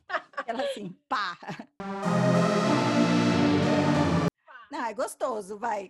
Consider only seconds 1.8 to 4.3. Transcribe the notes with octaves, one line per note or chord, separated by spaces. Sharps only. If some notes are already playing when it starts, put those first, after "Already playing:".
Already playing: G3
C3 F3 G#3 D#5
E5
A#2 F3 A#3 D4
G2 D3 F#3 A#3 D4
D#5
F2 C#3 E3 D5